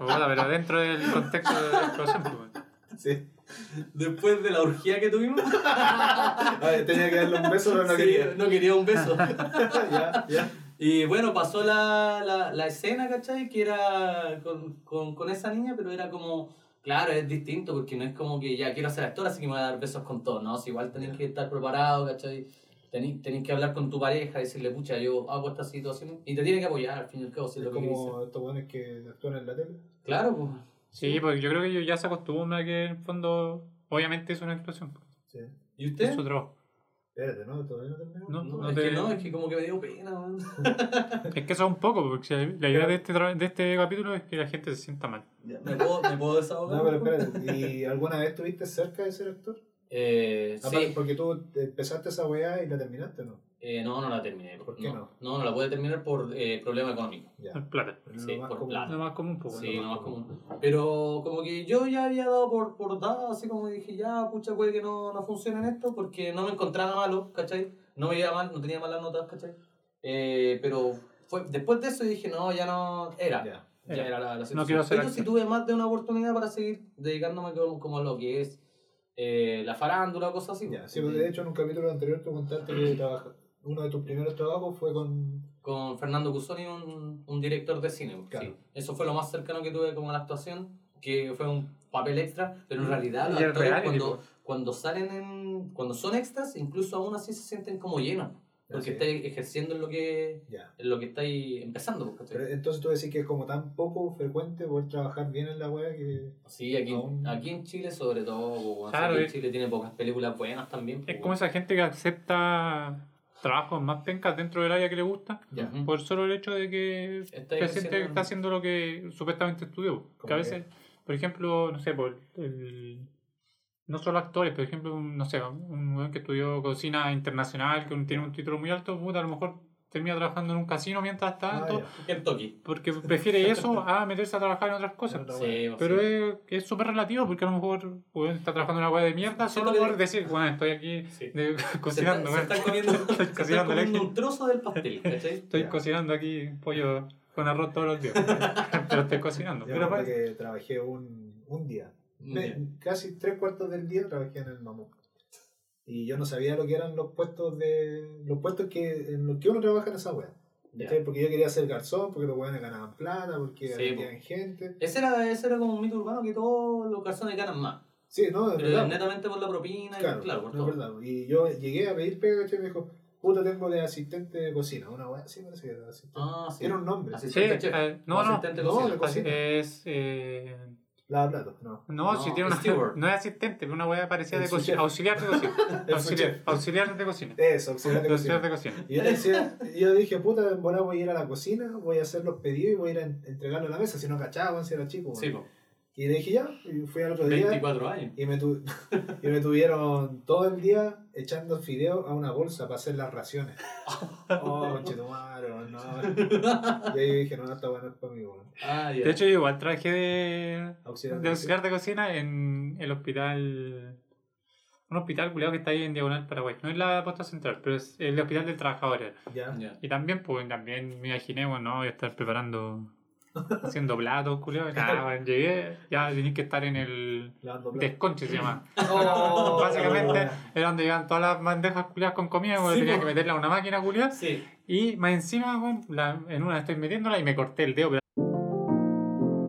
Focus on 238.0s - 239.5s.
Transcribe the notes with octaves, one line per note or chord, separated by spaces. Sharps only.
D3 F3 A3 D4
F4
G4
A#2 F3 A#3 D#4
C3 F3 A3